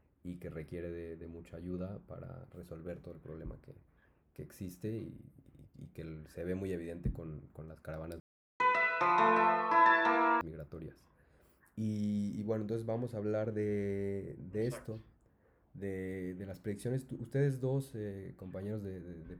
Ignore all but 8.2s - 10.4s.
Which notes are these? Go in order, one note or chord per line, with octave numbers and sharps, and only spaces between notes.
B4
E5
F3
A3
E5
E4
A5
A#3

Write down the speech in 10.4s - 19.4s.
migratorias. Y, bueno, entonces vamos a hablar de, esto, de, las predicciones. Ustedes dos, eh, compañeros de,